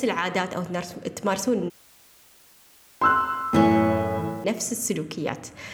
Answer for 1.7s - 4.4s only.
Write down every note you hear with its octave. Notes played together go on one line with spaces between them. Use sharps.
C6 E6 F#6
F#2 A2 E3 C#5